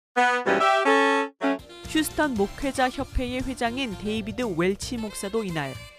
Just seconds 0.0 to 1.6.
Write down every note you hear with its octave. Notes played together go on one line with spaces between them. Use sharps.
B3
D#2 G#2 B2 E3 G3 C#4
G4 E5
C#4 A4
F#3 A3 C#4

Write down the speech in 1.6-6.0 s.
휴스턴 목회자 협회의 회장인 데이비드 웰치 목사도 이날